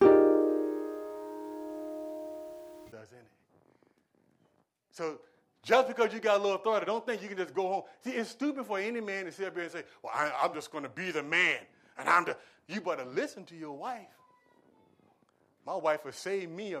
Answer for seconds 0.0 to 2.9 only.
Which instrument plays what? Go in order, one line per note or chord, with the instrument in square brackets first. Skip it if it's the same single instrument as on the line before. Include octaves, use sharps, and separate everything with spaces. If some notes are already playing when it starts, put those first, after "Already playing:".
[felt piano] D#4 F4 G#4 [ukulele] G4 A#4 D5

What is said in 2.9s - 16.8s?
us, isn't he? So just because you got a little authority, don't think you can just go home. See, it's stupid for any man to sit up here and say, Well, I, am just going to be the man. And I'm the. You better listen to your wife. My wife has saved me a